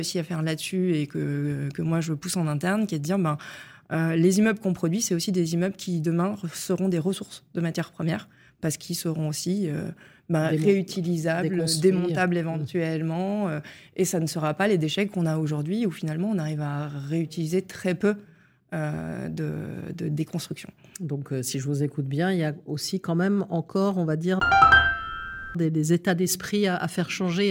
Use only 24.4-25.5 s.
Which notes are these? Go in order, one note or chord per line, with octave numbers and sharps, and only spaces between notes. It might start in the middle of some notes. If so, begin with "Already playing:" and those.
F6
G5
E6
G6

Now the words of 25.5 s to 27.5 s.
des, des états d'esprit à, à, faire changer